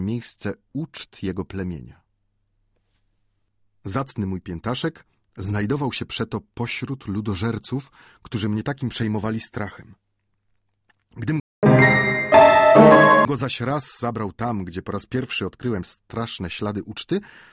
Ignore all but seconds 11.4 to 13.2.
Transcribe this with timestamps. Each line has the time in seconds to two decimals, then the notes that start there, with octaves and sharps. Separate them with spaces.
11.63 C3 G#3
11.79 A#6 C7
12.32 D#5 E5 A5
12.75 D#3 G#3 A3 D#4
12.91 C#5 C6 G#6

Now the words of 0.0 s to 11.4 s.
miejsce uczt jego plemienia. Zacny mój piętaszek znajdował się przeto pośród ludożerców, którzy mnie takim przejmowali strachem. Gdym